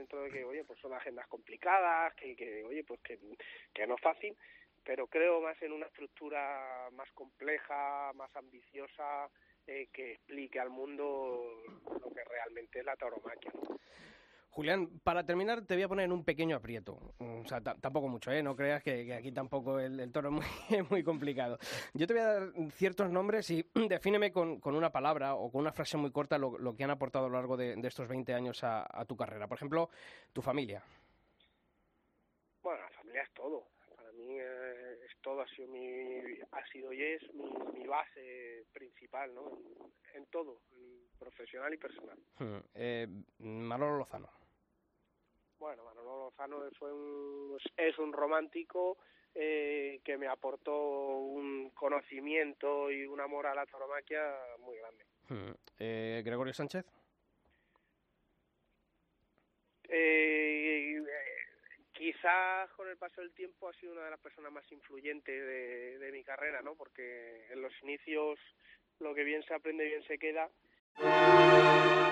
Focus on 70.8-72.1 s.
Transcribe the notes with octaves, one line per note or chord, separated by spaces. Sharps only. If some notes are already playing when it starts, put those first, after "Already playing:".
D#3 F4 F#4 D#5 A5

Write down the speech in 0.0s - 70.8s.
dentro de que, oye, pues son agendas complicadas, que, que oye, pues que, que no es fácil, pero creo más en una estructura más compleja, más ambiciosa, eh, que explique al mundo lo que realmente es la tauromaquia. ¿no? Julián, para terminar te voy a poner en un pequeño aprieto. O sea, tampoco mucho, ¿eh? No creas que, que aquí tampoco el, el, toro es muy, muy, complicado. Yo te voy a dar ciertos nombres y defíneme con, con una palabra o con una frase muy corta lo, lo que han aportado a lo largo de, de estos 20 años a, a, tu carrera. Por ejemplo, tu familia. Bueno, la familia es todo. Para mí eh, es todo, ha sido, mi, ha sido y es mi, mi base principal, ¿no? En, en todo, en profesional y personal. Hmm. Eh, Manolo Lozano bueno, Manolo Lozano fue un, es un romántico eh, que me aportó un conocimiento y un amor a la tauromaquia muy grande. Hmm. Eh, ¿Gregorio Sánchez? Eh, quizás con el paso del tiempo ha sido una de las personas más influyentes de, de mi carrera, ¿no? Porque en los inicios lo que bien se aprende bien se queda